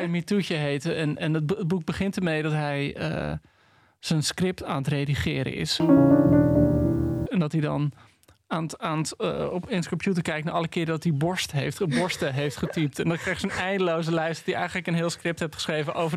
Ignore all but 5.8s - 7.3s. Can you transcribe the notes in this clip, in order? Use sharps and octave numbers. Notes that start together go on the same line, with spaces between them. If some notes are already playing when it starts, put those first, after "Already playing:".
Already playing: E3 D#4
C#4
C#3
D4
E1
D4
D#2 D4
E3